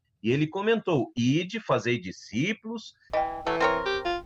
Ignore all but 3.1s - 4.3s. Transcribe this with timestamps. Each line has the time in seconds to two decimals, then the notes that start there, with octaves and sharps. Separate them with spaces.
3.13 E3 D#5 G5
3.47 E3 F#3 A3
3.60 C4 A#4 C#5 G5
3.86 G4
4.05 F4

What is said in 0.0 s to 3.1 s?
E ele comentou: ide, fazer discípulos,